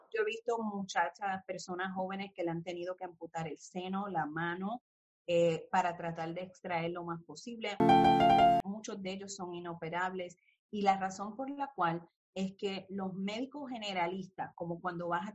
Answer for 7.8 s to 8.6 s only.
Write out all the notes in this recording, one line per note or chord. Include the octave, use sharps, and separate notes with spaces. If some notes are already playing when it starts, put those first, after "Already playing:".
Already playing: C#3 F3 A3
G5
G5
F5
G5
F5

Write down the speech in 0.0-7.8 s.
Yo he visto muchachas, personas jóvenes que le han tenido que amputar el seno, la mano, eh, para tratar de extraer lo más posible.